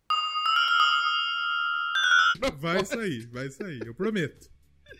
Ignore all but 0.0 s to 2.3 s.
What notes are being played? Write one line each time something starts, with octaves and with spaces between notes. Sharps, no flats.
D#6
E6
F6
E6
D#6
G6
F#6
F6
E6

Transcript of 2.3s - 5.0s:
Vai sair, vai sair, eu prometo.